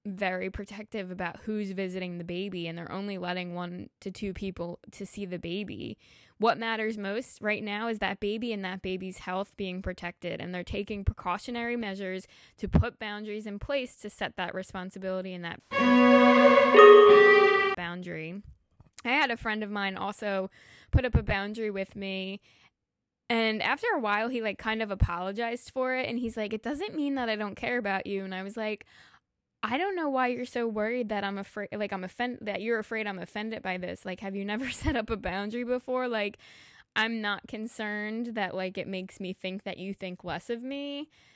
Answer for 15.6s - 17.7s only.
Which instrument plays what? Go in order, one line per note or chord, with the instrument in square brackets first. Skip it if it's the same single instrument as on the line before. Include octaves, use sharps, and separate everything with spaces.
[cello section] B3 C#5
[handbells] G#4 A4 D#6
[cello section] G4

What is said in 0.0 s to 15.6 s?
very protective about who's visiting the baby and they're only letting one to two people to see the baby. What matters most right now is that baby and that baby's health being protected and they're taking precautionary measures to put boundaries in place to set that responsibility and that